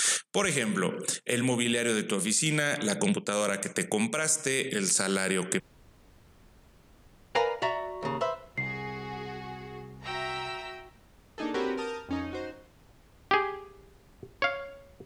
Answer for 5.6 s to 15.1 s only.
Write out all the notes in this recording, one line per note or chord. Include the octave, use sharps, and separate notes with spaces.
A#4 B4 D5 F5 G#5 A#5
F#4 D5 E5 A#5
D#2 C#3
B4 C5 E5
C2 F#4 G#4 C7
F#4 E5 G5 A#5 E6
A#3 D4 D#4 G#4 A4
C4 F#4 G4 A#4 B4 C#5
A#4 A5 D#6 F6 G6
F2 C#4 D#4
D#4 F#4 C5
G4 G#4
C#5 F5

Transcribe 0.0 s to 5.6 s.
Por ejemplo, el mobiliario de tu oficina, la computadora que te compraste, el salario que